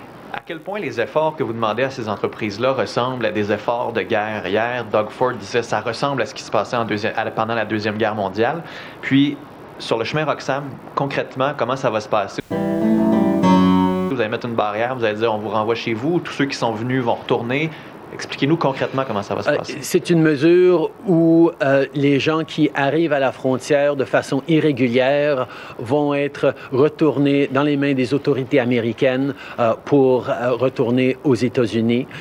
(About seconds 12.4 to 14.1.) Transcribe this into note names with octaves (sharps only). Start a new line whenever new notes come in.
E3 G3
A3
F#2
G3
F#2 F#3